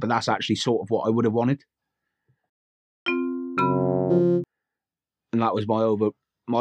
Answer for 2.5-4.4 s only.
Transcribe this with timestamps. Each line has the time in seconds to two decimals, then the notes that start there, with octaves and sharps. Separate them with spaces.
3.06 C4 F4
3.58 F#2 C#3 C4 B5
4.09 F3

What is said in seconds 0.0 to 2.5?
but that's actually sort of what I would have wanted.